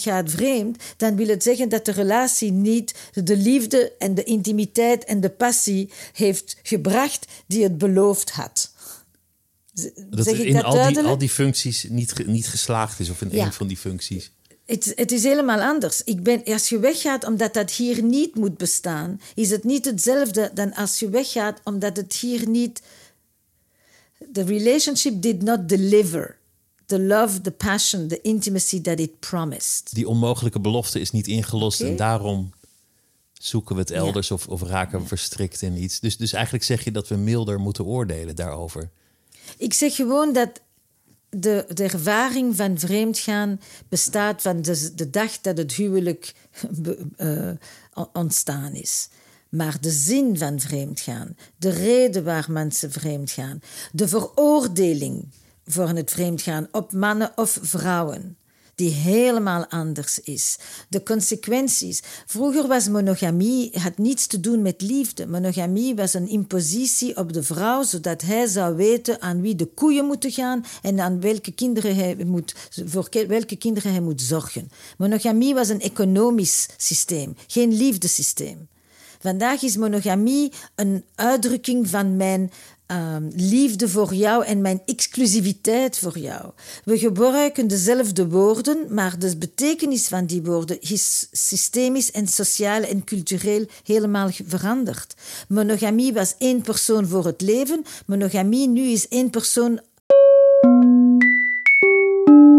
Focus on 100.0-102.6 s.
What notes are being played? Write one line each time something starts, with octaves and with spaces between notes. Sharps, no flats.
C#5
B3
B3
B6
C#7
G4
D4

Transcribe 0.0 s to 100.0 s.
gaat vreemd, dan wil het zeggen dat de relatie niet de liefde en de intimiteit en de passie heeft gebracht die het beloofd had. Dat zeg in dat al, die, al die functies niet, niet geslaagd is, of in ja. een van die functies. Het, het, is helemaal anders. Ik ben, als je weggaat omdat dat hier niet moet bestaan, is het niet hetzelfde dan als je weggaat omdat het hier niet the relationship did not deliver the love, the passion, the intimacy that it promised. Die onmogelijke belofte is niet ingelost en daarom zoeken we het elders of, of raken we verstrikt in iets. Dus, dus eigenlijk zeg je dat we milder moeten oordelen daarover. Ik zeg gewoon dat de, de ervaring van vreemdgaan bestaat van de, de dag dat het huwelijk uh, ontstaan is. Maar de zin van vreemdgaan, de reden waar mensen vreemdgaan, de veroordeling voor het vreemdgaan op mannen of vrouwen, die helemaal anders is. De consequenties. Vroeger was monogamie, had niets te doen met liefde. Monogamie was een impositie op de vrouw, zodat hij zou weten aan wie de koeien moeten gaan en aan welke kinderen hij moet, voor welke kinderen hij moet zorgen. Monogamie was een economisch systeem, geen liefdesysteem. Vandaag is monogamie een uitdrukking van mijn ehm, liefde voor jou en mijn exclusiviteit voor jou. We gebruiken dezelfde woorden, maar de betekenis van die woorden is systemisch en sociaal en cultureel helemaal veranderd. Monogamie was één persoon voor het leven, monogamie nu is één persoon,